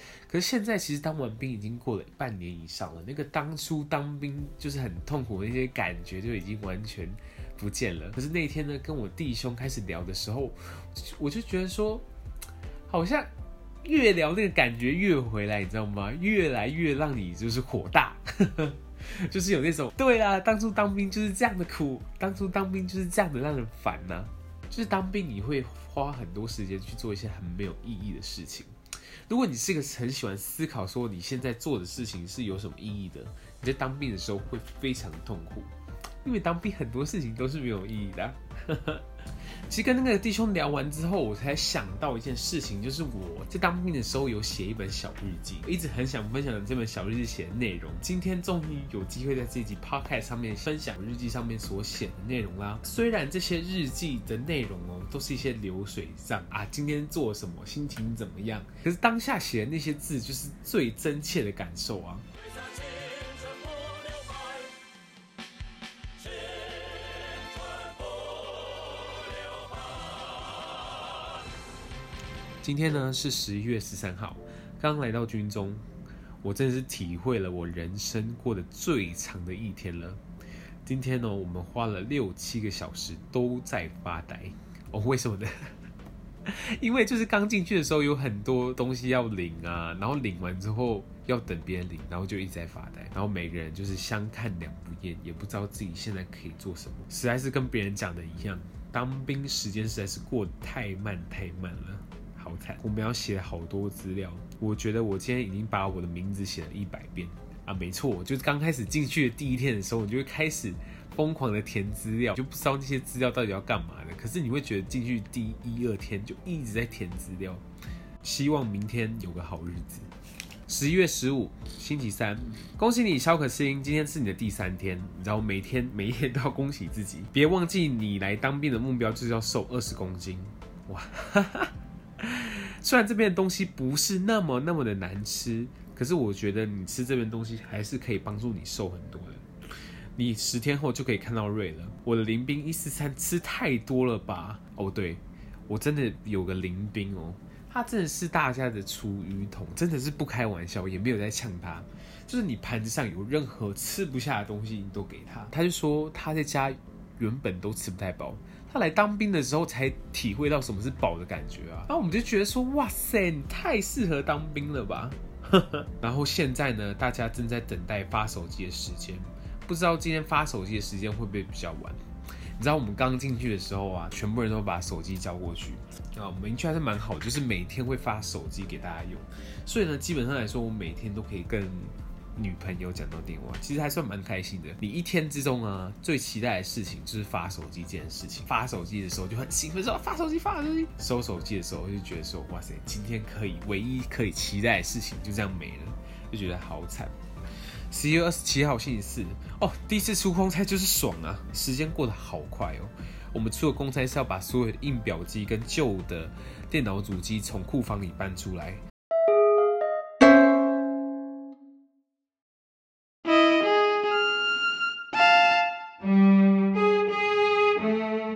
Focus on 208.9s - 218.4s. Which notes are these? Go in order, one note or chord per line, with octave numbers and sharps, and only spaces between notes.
E5
G#4
F5
D#5
C#4 C5 E5
E4 D#5
G#4
F6
F5 A5
G3
G#4
G#4
A3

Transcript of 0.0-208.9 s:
可是现在其实当完兵已经过了半年以上了，那个当初当兵就是很痛苦的那些感觉就已经完全不见了。可是那天呢，跟我弟兄开始聊的时候，我就觉得说，好像越聊那个感觉越回来，你知道吗？越来越让你就是火大，就是有那种对啊，当初当兵就是这样的苦，当初当兵就是这样的让人烦呐、就是当兵你会花很多时间去做一些很没有意义的事情。如果你是一个很喜欢思考说你现在做的事情是有什么意义的，你在当兵的时候会非常痛苦，因为当兵很多事情都是没有意义的。其实跟那个弟兄聊完之后，我才想到一件事情，就是我在当兵的时候有写一本小日记，我一直很想分享的这本小日记写的内容，今天终于有机会在这集 podcast 上面分享日记上面所写的内容啦。虽然这些日记的内容哦，都是一些流水账啊，今天做什么，心情怎么样，可是当下写的那些字，就是最真切的感受啊。今天呢是十一月十三号，刚来到军中，我真的是体会了我人生过得最长的一天了。今天呢，我们花了六七个小时都在发呆。哦，为什么呢？因为就是刚进去的时候有很多东西要领啊，然后领完之后要等别人领，然后就一直在发呆，然后每个人就是相看两不厌，也不知道自己现在可以做什么，实在是跟别人讲的一样，当兵时间实在是过得太慢太慢了。好看！我们要写好多资料，我觉得我今天已经把我的名字写了一百遍啊！没错，就是刚开始进去的第一天的时候，你就会开始疯狂的填资料，就不知道那些资料到底要干嘛的。可是你会觉得进去第一二天就一直在填资料，希望明天有个好日子。十一月十五，星期三，恭喜你，肖可欣，今天是你的第三天。然后每天 每一天都要恭喜自己，别忘记你来当兵的目标就是要瘦二十公斤。哇！哈哈。虽然这边的东西不是那么那么的难吃，可是我觉得你吃这边东西还是可以帮助你瘦很多的。你十天后就可以看到瑞了。我的林兵一四三吃太多了吧？哦，对，我真的有个林兵哦，他真的是大家的厨余桶，真的是不开玩笑，也没有在呛他。就是你盘子上有任何吃不下的东西，你都给他。他就说他在家原本都吃不太饱。他来当兵的时候才体会到什么是饱的感觉啊！然后我们就觉得说，哇塞，你太适合当兵了吧！然后现在呢，大家正在等待发手机的时间，不知道今天发手机的时间会不会比较晚？你知道我们刚进去的时候啊，全部人都把手机交过去啊，我们运气还是蛮好，就是每天会发手机给大家用，所以呢，基本上来说，我每天都可以跟。女朋友讲到电话，其实还算蛮开心的。你一天之中啊，最期待的事情就是发手机这件事情。发手机的时候就很兴奋，说发手机，发手机。收手机的时候就觉得说，哇塞，今天可以唯一可以期待的事情就这样没了，就觉得好惨。十一月二十七号星期四，哦，第一次出公差就是爽啊，时间过得好快哦。我们出的公差是要把所有的印表机跟旧的电脑主机从库房里搬出来。